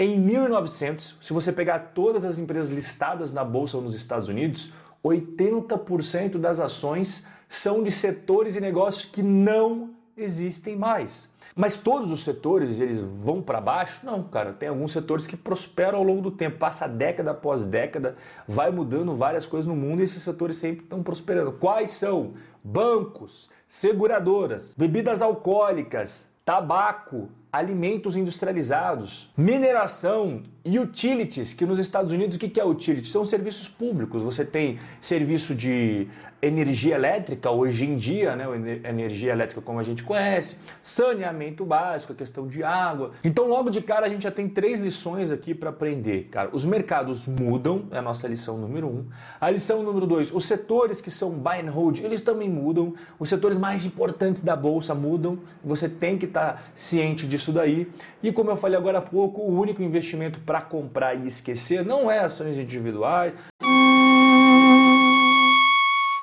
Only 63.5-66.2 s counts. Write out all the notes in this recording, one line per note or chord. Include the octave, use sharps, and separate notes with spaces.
C4 C#6